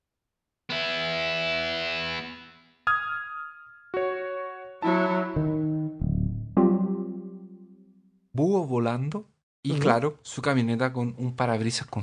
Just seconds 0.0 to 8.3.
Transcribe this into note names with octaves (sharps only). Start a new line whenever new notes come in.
B3 E4
D#6 F6 G#6
F#4 C#5
F#3 E4 A5
D#3
D1
F#3 G3 C4 F4 G4